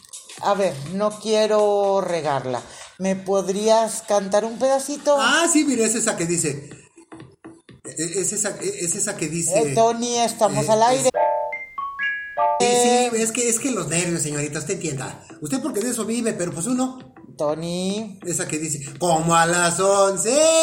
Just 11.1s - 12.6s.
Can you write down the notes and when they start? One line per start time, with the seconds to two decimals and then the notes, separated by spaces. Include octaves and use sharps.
11.14 B4 D5 D#5 F5 G5 A5
11.52 C7
11.78 C#6
11.99 G#6 B6 C#7 D7 F7
12.37 D5 F5 A5 D6